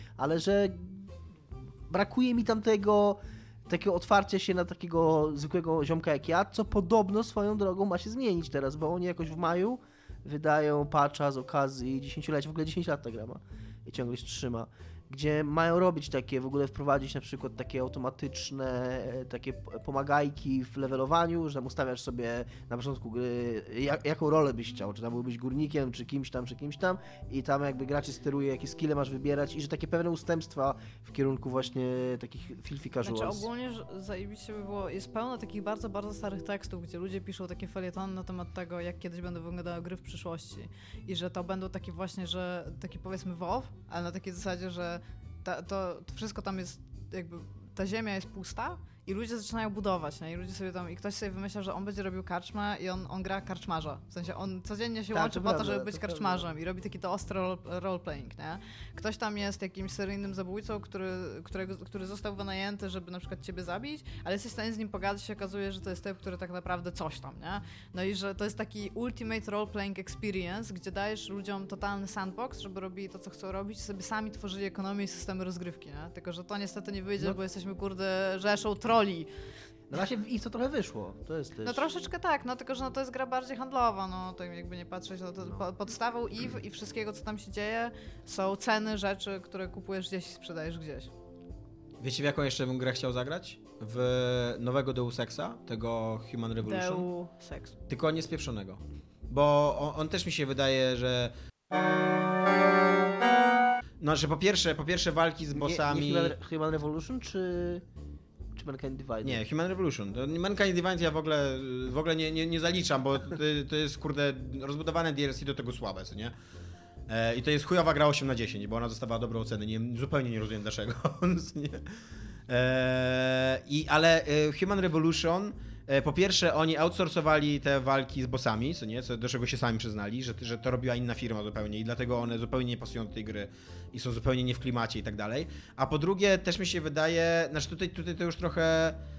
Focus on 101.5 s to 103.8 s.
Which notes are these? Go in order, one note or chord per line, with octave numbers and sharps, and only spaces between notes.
D#3 F#3 F#4 D5
G3 D4
A#3 B3 F#5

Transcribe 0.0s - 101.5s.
ale że brakuje mi tam tego takiego otwarcia się na takiego zwykłego ziomka jak ja, co podobno swoją drogą ma się zmienić teraz, bo oni jakoś w maju wydają patcha z okazji 10-lecia, w ogóle 10 lat ta gra ma i ciągle się trzyma, gdzie mają robić takie, w ogóle wprowadzić na przykład takie automatyczne, e, takie pomagajki w levelowaniu, że tam ustawiasz sobie na początku gry, jak, jaką rolę byś chciał, czy tam byłbyś górnikiem, czy kimś tam, czy kimś tam i tam jakby gracie steruje, jakie skille masz wybierać i że takie pewne ustępstwa w kierunku właśnie takich Znaczy casuals. ogólnie że zajebiście by było, jest pełno takich bardzo, bardzo starych tekstów, gdzie ludzie piszą takie felietony na temat tego, jak kiedyś będą wyglądały gry w przyszłości. I że to będą takie właśnie, że taki powiedzmy WoW, ale na takiej zasadzie, że ta, to, to wszystko tam jest jakby, ta ziemia jest pusta i ludzie zaczynają budować, nie? I ludzie sobie tam, i ktoś sobie wymyśla, że on będzie robił karczmę i on, on gra karczmarza. W sensie on codziennie się Tak, łączy to po to, prawda, żeby być to karczmarzem i robi taki to ostry role- roleplaying, nie? Ktoś tam jest jakimś seryjnym zabójcą, który, którego, który został wynajęty, żeby na przykład ciebie zabić, ale jesteś w stanie z nim pogadać się okazuje, że to jest typ, który tak naprawdę coś tam, nie? No i że to jest taki ultimate role-playing experience, gdzie dajesz ludziom totalny sandbox, żeby robili to, co chcą robić i sobie sami tworzyli ekonomię i systemy rozgrywki, nie? Tylko, że to niestety nie wyjdzie, No. bo jesteśmy, kurde, rzeszą No właśnie i to trochę wyszło, to jest też... No troszeczkę tak, no tylko, że no to jest gra bardziej handlowa, no to jakby nie patrzeć, no to po- podstawą EVE i wszystkiego, co tam się dzieje, są ceny rzeczy, które kupujesz gdzieś i sprzedajesz gdzieś. Wiecie w jaką jeszcze bym grę chciał zagrać? W nowego Deus Exa, tego Human Revolution. Deu seks. Tylko niespieprzonego. Bo on, on też mi się wydaje, że.